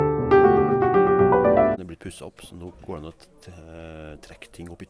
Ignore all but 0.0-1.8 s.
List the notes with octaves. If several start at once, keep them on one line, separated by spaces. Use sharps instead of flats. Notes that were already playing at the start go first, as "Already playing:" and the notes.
Already playing: D2 D3 G4 A4
E1
G4
A3 F#4
G4
B2 G4
F#4
F#3 G4
G4
B1 G4
B4
A3 D5
E5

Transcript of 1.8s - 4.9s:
Det er blitt pussa opp, så nå går det an å trekke ting opp i